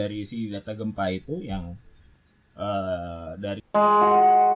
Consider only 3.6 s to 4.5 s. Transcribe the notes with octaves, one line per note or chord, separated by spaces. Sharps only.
G#3
F#4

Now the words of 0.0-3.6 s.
dari si data gempa itu yang eh dari